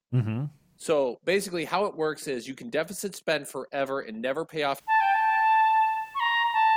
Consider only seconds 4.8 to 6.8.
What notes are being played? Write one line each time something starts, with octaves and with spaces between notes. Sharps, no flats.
A5
G5
A5
C#6
A#5
A5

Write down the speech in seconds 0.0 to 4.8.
Mm-hmm. So basically, how it works is you can deficit spend forever and never pay off